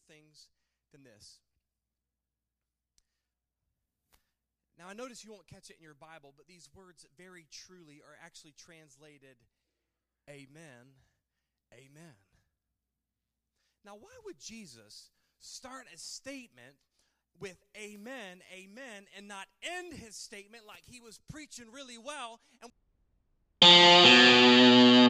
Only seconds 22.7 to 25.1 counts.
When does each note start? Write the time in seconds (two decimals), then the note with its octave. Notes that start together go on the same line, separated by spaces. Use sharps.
23.62 F3
24.03 B2